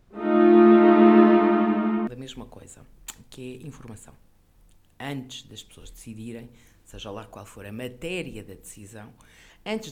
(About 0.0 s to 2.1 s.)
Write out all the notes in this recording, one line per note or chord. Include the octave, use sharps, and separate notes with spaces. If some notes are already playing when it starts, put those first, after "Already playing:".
G#3 A3 D#4 F4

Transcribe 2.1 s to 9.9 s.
da mesma coisa, que é informação. Antes das pessoas decidirem, seja lá qual for a matéria da decisão, antes